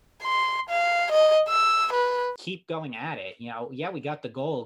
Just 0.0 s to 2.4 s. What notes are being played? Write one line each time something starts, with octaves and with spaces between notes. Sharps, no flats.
C6
F5
D#5
E6
B4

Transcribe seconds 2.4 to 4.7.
keep going at it. You know, yeah, we got the goal.